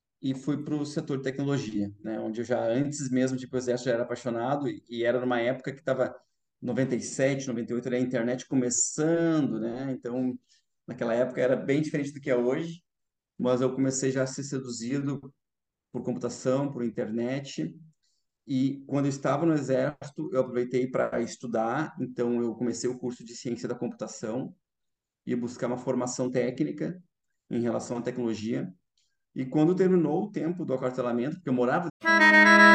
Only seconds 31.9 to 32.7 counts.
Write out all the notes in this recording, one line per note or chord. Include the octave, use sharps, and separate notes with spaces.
G#3 E4
D#4
D#4
E4
E4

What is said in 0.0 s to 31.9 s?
e fui para o setor de tecnologia, né? Onde eu já, antes mesmo de ir para o exército, já era apaixonado e, e era numa época que estava 97, 98, era a internet começando, né? Então, naquela época era bem diferente do que é hoje, mas eu comecei já a ser seduzido por computação, por internet. E quando eu estava no exército, eu aproveitei para estudar, então eu comecei o curso de ciência da computação e buscar uma formação técnica em relação à tecnologia. E quando terminou o tempo do acartelamento, porque eu morava